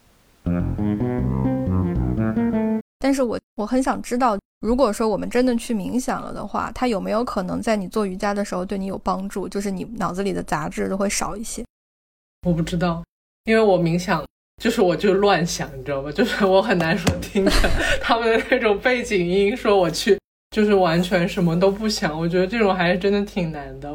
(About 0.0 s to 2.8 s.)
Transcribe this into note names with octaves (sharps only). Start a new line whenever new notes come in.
F2
F1
G#2
B2
C2
C4
F#2
F3
B1
A2
A#3
A3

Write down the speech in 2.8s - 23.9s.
但是我我很想知道，如果说我们真的去冥想了的话，它有没有可能在你做瑜伽的时候对你有帮助，就是你脑子里的杂质都会少一些？我不知道。因为我冥想，就是我就乱想，你知道吗？就是我很难说听着他们的那种背景音，说我去，就是完全什么都不想。我觉得这种还是真的挺难的。